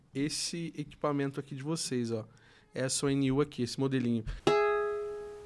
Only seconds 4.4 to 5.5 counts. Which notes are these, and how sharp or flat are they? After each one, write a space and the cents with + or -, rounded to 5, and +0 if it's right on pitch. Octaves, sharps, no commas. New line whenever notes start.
G#4 +0 E5 +10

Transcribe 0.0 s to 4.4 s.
esse equipamento aqui de vocês, ó. Essa ONU aqui, esse modelinho.